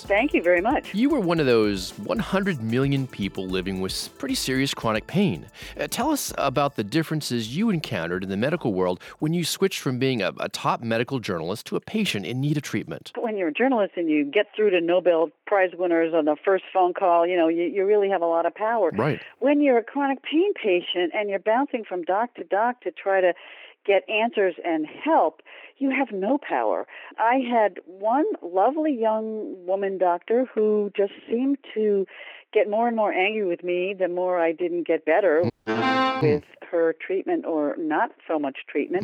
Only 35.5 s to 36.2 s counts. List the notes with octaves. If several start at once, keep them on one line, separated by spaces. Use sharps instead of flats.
A2
A#2
C4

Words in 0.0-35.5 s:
Thank you very much. You were one of those 100 million people living with pretty serious chronic pain. Uh, tell us about the differences you encountered in the medical world when you switched from being a, a top medical journalist to a patient in need of treatment. When you're a journalist and you get through to Nobel Prize winners on the first phone call, you know, you, you really have a lot of power. Right. When you're a chronic pain patient and you're bouncing from doc to doc to try to get answers and help, you have no power. I had one lovely young woman doctor who just seemed to get more and more angry with me the more I didn't get better mm.